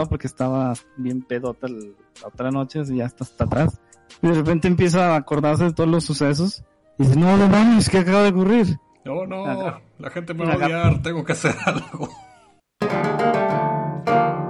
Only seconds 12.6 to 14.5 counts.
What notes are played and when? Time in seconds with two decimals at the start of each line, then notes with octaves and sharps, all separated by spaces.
12.82 G#3
12.90 D#2 D3 F3 G3
13.04 G#3
13.19 G#3 A#3
13.34 G3 A3
13.48 D#2 D3 F3
14.07 D#2 D3 F3 G#3 A#3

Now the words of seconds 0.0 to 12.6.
porque estaba bien pedota la otra noche, así ya está hasta atrás. Y de repente empieza a acordarse de todos los sucesos. Y dice, no, no mames, ¿qué acaba de ocurrir? No, no, la gente me va a odiar, tengo que hacer algo.